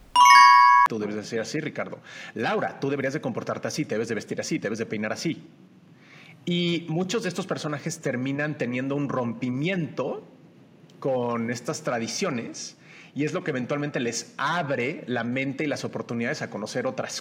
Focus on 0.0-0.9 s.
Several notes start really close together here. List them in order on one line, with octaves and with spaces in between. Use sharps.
B5 C#6 C#7 A#6 G#6